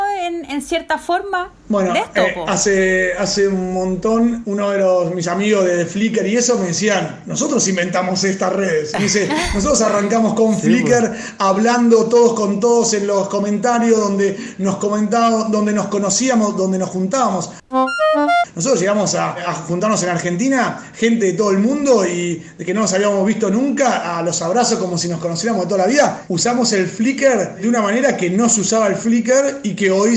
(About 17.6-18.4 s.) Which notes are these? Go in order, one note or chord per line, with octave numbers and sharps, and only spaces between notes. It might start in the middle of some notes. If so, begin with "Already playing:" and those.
C4
F6
D#5
D4
F5